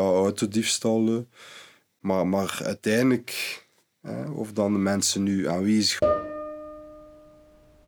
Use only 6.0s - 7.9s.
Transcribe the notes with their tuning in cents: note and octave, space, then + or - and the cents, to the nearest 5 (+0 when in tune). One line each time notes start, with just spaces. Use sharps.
D#5 -40